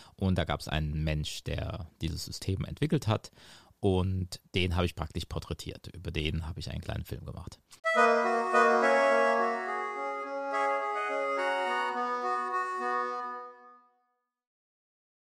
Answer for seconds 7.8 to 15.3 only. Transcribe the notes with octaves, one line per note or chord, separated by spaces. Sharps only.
E5
A#3 B4 D#5
F#4
A#3 B4 D#5
C#4 C#5 E5
A#3
F#4
G#4
C#4
C#4
G#4 C#5 E5
G#4
D#5 F#5
C#4
F#4 F#5 A#5
B3
B3
F#4
F#4
B3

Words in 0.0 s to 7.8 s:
und da gab es einen Mensch, der dieses System entwickelt hat und den habe ich praktisch porträtiert. Über den habe ich einen kleinen Film gemacht.